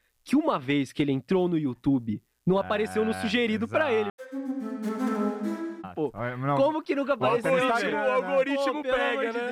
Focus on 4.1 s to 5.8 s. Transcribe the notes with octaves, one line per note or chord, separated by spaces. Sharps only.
C5
C#4
C4
A3
G#3
A3
C4
A3
G#3
E4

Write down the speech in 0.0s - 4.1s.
que uma vez que ele entrou no YouTube, Não apareceu no É, sugerido pra exato.